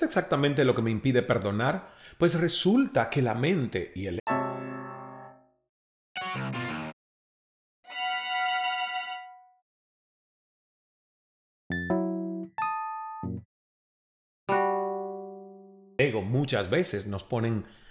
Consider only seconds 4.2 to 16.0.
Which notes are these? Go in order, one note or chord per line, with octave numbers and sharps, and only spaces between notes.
G#1 C3 C#5 E5 A5
C#5 F#5
C2
B2 F4
D#2
F#5 B5 F6
F2 A6
F#3 E4
A5 D#6
F#2 A#2
G3 F#4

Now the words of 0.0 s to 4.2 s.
exactamente lo que me impide perdonar? Pues resulta que la mente y el